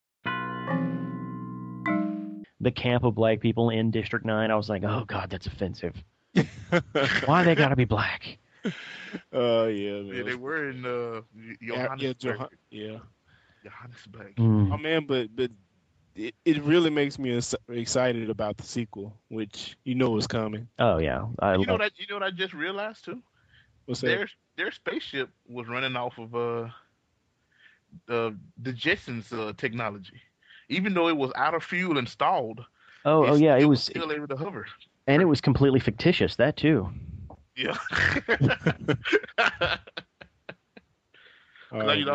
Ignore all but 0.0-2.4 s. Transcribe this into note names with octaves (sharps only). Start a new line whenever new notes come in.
B1 F4 B4
E3 F3 C4
F#3 G#3 D#4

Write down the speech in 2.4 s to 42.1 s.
the camp of black people in District Nine, I was like, oh god, that's offensive. Why they gotta be black? Oh yeah, yeah, they were in uh, Yeah, yeah, Johannesburg. Yeah. Johannesburg. Mm. Oh man, but but it, it really makes me excited about the sequel, which you know is coming. Oh yeah, I You know love. that you know what I just realized too? What's that? Their their spaceship was running off of uh the the Jetsons uh, technology. Even though it was out of fuel and stalled, Oh oh it's- yeah, it was still able to hover. and it was completely fictitious. That too. Yeah. All Like right, you man.